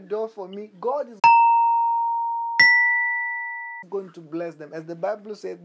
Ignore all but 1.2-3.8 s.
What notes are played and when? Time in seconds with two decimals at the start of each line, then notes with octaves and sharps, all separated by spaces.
1.24 A#5
2.60 B6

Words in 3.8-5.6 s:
going to bless them. As the Bible said